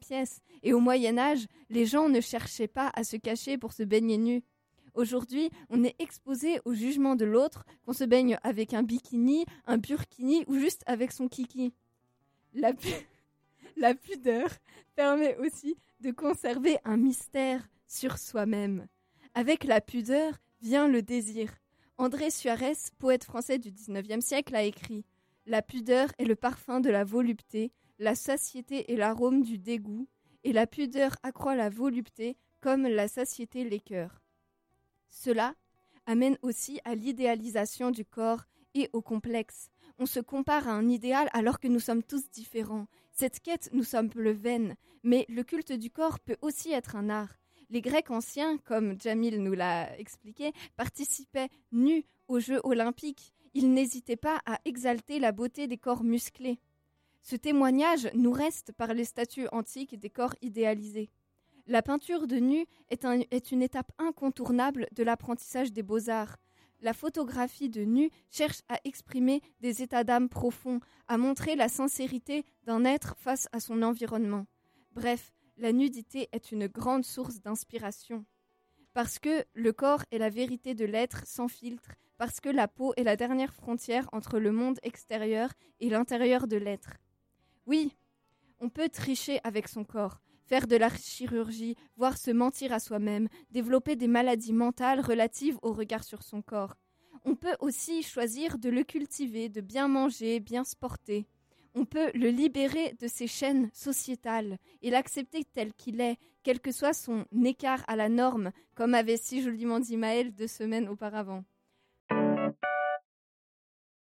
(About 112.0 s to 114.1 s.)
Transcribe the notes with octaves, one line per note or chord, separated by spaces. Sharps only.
D3 F#3 A3 D4 B4 D5
C#5 E5
D5 F#5